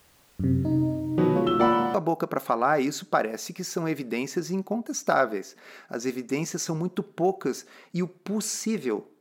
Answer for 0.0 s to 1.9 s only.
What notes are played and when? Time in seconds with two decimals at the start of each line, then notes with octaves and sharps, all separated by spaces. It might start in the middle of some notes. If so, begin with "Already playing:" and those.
0.39 F#2 C3
0.64 C3 D#4
1.18 B2 D#3 F3 F#3 B3
1.35 G#3 F4 C#5
1.47 E6 G7
1.60 A#3 F4 A#4 D5 F#5 B5